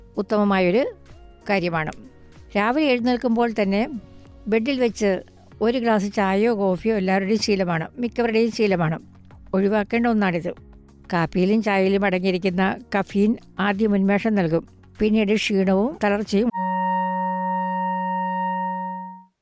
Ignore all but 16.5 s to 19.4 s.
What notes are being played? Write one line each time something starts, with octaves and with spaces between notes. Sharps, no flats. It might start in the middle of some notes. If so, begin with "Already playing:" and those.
F#3 A#5